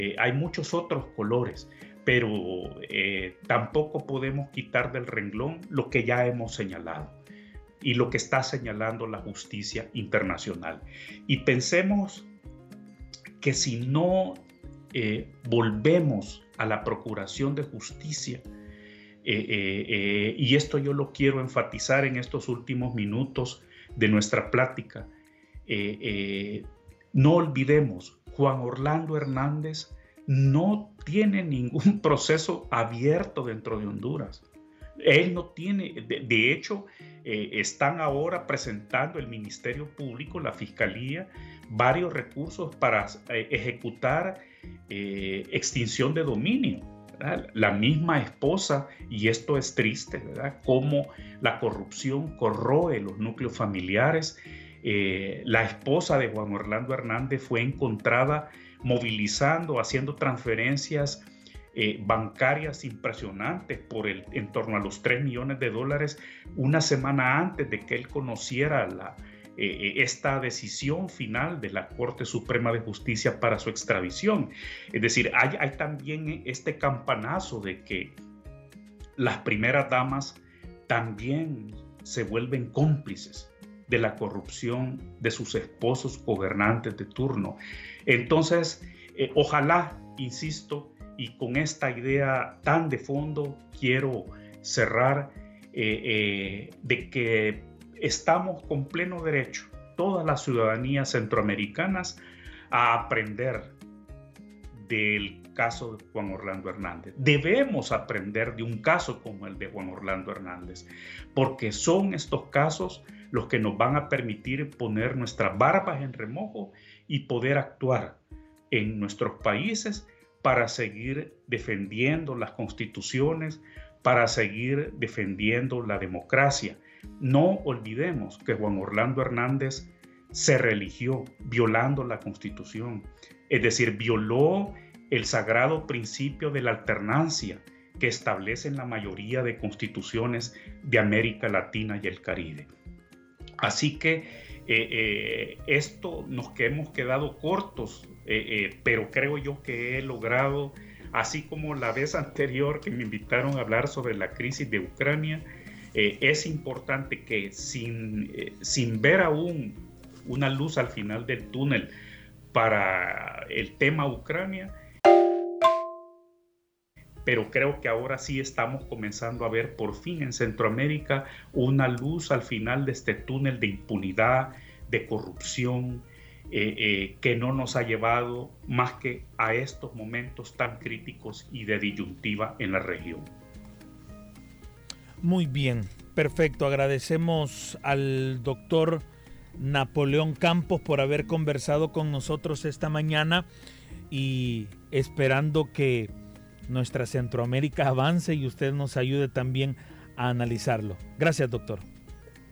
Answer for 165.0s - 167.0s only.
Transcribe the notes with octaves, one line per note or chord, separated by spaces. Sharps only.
F4 G4 D5 D#5 F5 G5
E5 C6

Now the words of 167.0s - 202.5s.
pero creo que ahora sí estamos comenzando a ver por fin en Centroamérica una luz al final de este túnel de impunidad, de corrupción, eh, eh, que no nos ha llevado más que a estos momentos tan críticos y de disyuntiva en la región. Muy bien, perfecto. Agradecemos al doctor Napoleón Campos por haber conversado con nosotros esta mañana y esperando que nuestra Centroamérica avance y usted nos ayude también a analizarlo. Gracias, doctor.